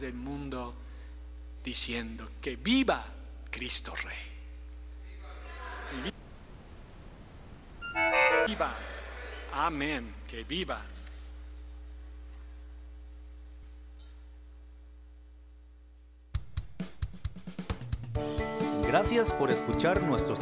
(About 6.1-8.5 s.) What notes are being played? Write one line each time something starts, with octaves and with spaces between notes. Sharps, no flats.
F6
E4 F#5 A5
C5 D5 F#5 A5 A#5 D#6
E4 A#4 B4 D5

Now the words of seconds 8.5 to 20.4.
viva. Amén. Que viva. Gracias por escuchar nuestros